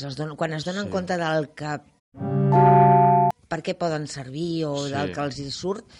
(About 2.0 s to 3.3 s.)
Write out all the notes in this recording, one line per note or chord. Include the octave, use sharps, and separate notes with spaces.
C#3 G3
F#4 F5 A5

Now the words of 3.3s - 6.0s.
per què poden servir o Sí. del que els hi surt,